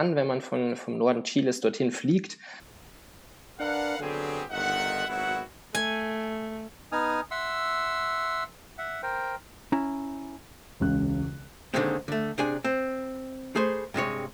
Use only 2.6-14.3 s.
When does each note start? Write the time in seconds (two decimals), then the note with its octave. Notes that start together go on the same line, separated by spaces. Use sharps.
3.60 D4 A#4 B4 F5 F#5
4.00 D3 F#3 B3 C4 G4 G#4
4.51 G1 D#3 D#4 F4 E5 F#5
5.08 G#1 F#3 B3 E4 F#4 F#5
5.75 A3 G#5
6.92 B3 D#4 G#5 D#6 F6
7.31 E5 F#5 C6 E6
8.78 E5 F#5
9.03 A#4 C5 G5
9.72 C#4 E4 A#5
10.80 E1 C#2 C#3 F#6
11.74 D#2 D3 D#3 G#3 C4
12.08 D3 A3
12.38 C3 D4 G#4 G#5
12.64 C4
13.55 A3 G#4 B4 C5
13.94 G2 C3 G#3 C#5